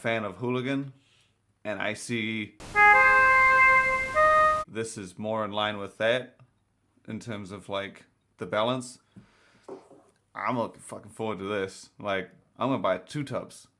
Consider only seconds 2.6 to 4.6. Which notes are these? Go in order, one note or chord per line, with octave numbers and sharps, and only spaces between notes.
G#4
C5
D#5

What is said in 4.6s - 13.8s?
this is more in line with that in terms of like the balance. I'm looking fucking forward to this. Like I'm gonna buy two tubs.